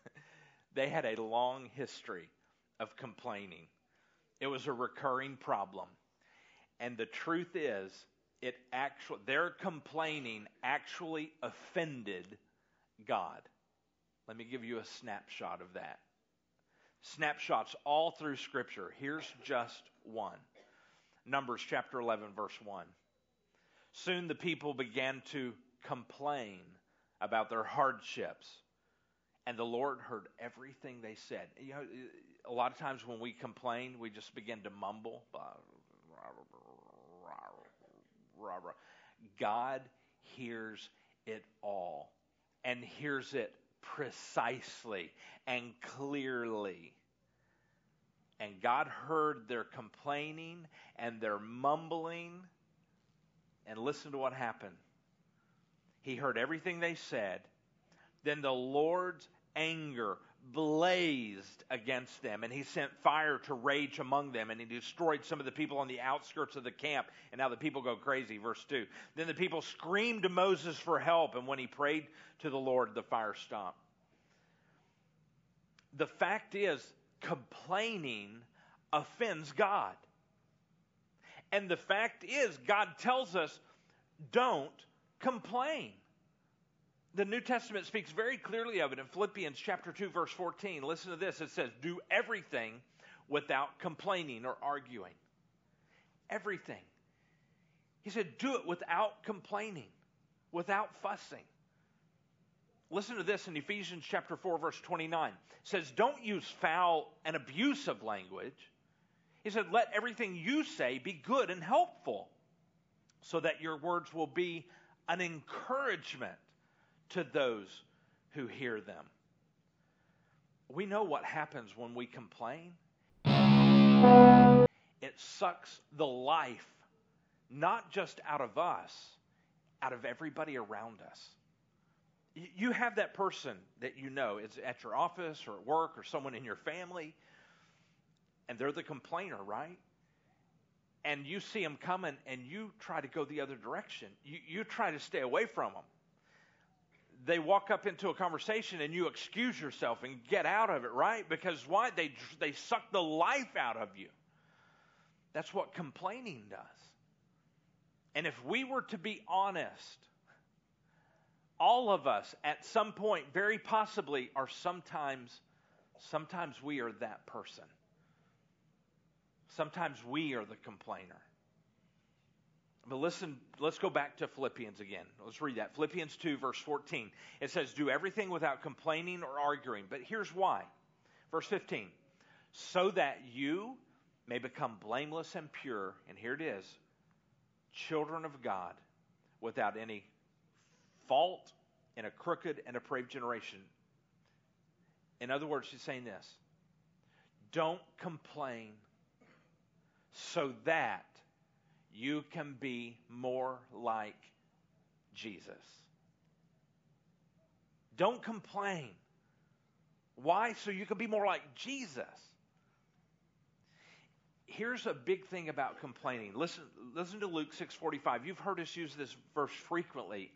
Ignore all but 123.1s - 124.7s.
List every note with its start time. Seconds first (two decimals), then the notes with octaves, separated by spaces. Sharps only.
123.26 C#3 G#3
124.03 B3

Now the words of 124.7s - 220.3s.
It sucks the life, not just out of us, out of everybody around us. You have that person that you know, it's at your office or at work or someone in your family. and they're the complainer, right? And you see them coming and you try to go the other direction. You, you try to stay away from them. They walk up into a conversation and you excuse yourself and get out of it, right? Because why? They, they suck the life out of you. That's what complaining does. And if we were to be honest, all of us at some point, very possibly, are sometimes, sometimes we are that person. Sometimes we are the complainer. But listen, let's go back to Philippians again. Let's read that. Philippians 2, verse 14. It says, Do everything without complaining or arguing. But here's why. Verse 15. So that you may become blameless and pure, and here it is, children of God, without any fault in a crooked and depraved generation. In other words, she's saying this don't complain so that you can be more like Jesus. Don't complain. Why? So you can be more like Jesus. Here's a big thing about complaining. Listen, listen to Luke 6:45. You've heard us use this verse frequently.